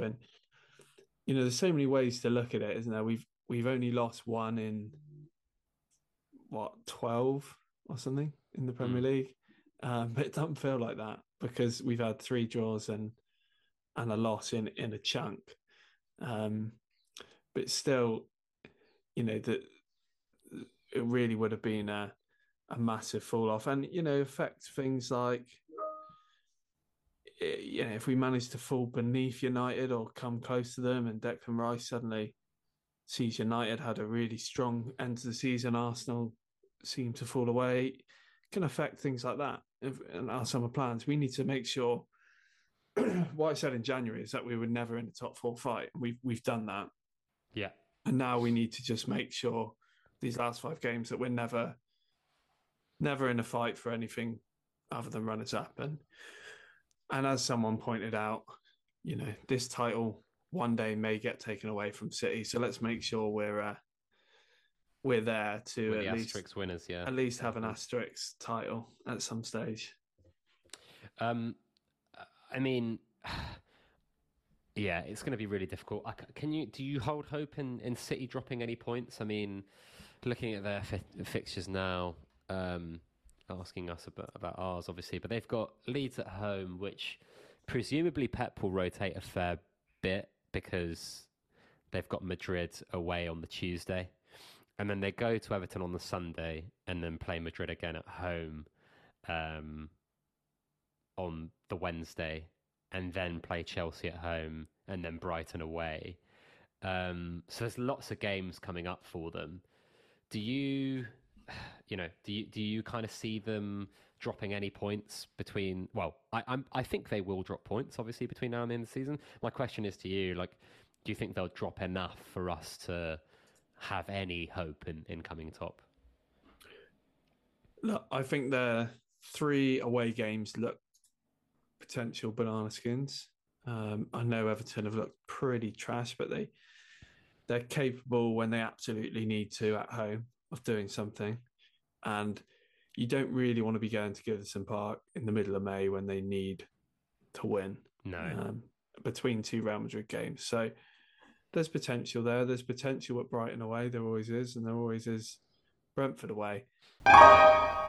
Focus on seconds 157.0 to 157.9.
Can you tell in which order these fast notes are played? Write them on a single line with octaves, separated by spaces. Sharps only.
G5 G#5 C#6 A#5 D#5